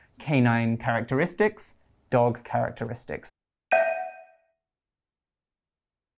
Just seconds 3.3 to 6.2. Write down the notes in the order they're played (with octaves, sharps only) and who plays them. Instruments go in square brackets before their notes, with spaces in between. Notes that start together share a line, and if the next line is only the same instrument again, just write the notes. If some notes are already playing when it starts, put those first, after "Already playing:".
[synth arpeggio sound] E5 F#5 G6 A#6 D#7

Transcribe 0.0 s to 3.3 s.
Canine characteristics, dog characteristics.